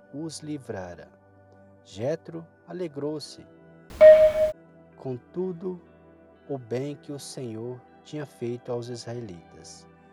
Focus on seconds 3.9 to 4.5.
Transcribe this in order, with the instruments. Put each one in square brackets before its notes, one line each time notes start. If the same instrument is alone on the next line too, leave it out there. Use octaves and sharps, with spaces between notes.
[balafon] D#5